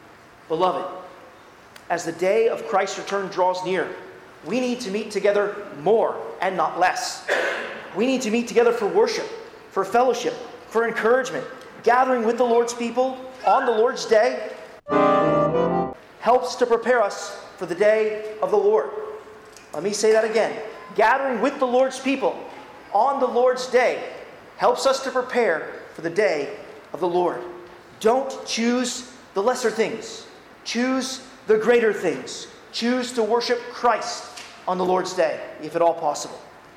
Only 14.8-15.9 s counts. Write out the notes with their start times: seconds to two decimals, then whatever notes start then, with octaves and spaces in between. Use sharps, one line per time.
14.88 F2 D3 G#3 D4 G4 D5
15.21 D2 C3 D#3
15.52 D2 C3 F3 B4
15.68 G4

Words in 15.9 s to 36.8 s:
helps to prepare us for the day of the Lord. Let me say that again. Gathering with the Lord's people on the Lord's day helps us to prepare for the day of the Lord. Don't choose the lesser things, choose the greater things. Choose to worship Christ on the Lord's day, if at all possible.